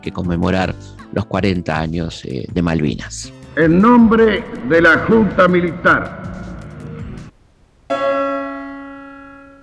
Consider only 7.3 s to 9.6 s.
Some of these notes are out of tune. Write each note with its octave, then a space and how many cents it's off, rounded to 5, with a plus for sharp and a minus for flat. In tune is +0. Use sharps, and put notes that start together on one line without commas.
C#4 +0 E5 +40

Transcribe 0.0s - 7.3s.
hay que conmemorar los 40 años eh, de Malvinas. En nombre de la Junta Militar